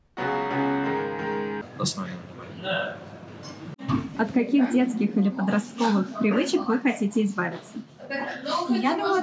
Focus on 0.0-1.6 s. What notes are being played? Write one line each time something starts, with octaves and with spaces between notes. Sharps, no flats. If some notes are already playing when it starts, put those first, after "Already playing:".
C#2 C#3 F#3 B3 F#4
C#2 C#3 F#3 B3 F#4
G#2 D#3 G#3
G#2 D#3 G#3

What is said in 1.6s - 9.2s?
достойное внимание. От каких детских или подростковых привычек вы хотите избавиться? Я думаю,